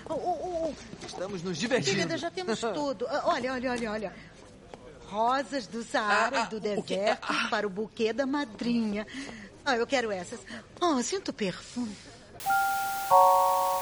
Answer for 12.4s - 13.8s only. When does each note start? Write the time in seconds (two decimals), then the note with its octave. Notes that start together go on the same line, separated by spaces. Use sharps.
12.46 G5 F6
13.10 C#5 F#5 A5 A#5 C#6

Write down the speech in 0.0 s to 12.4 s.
Oh, oh, oh. Estamos nos divertindo. Querida, já temos tudo. Ah, Olha, olha, olha, olha. Rosas do Saara Ah, e do deserto para o buquê da madrinha. Ah, eu quero essas. Oh, sinto perfume.